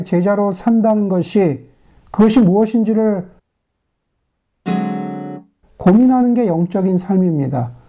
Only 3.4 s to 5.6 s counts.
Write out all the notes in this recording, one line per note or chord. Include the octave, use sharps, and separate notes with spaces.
D3 F#3 G#3 C4 G#4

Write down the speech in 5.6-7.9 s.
고민하는 게 영적인 삶입니다.